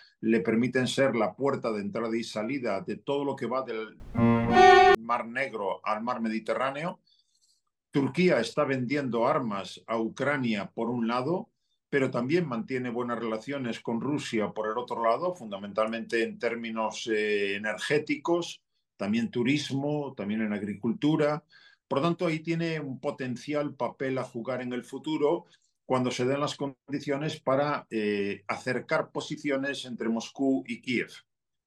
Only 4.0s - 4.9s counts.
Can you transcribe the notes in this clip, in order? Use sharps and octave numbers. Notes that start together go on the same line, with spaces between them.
A#2
F#4 G4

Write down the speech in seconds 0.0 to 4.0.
le permiten ser la puerta de entrada y salida de todo lo que va del